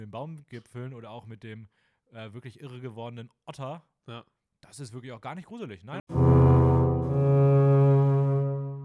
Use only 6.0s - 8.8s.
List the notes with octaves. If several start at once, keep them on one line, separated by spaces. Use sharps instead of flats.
E2 C3
C#3